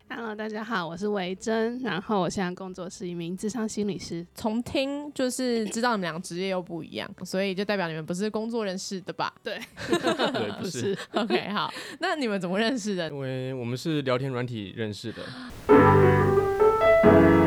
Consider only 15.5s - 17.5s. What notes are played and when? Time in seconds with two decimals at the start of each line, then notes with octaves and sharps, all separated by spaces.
15.69 G2 D3 G3 B3 A4
15.86 G4
16.03 F#4
16.20 G4
16.37 G4
16.60 A4
16.81 E5
17.03 F#2 C#3 E3 A3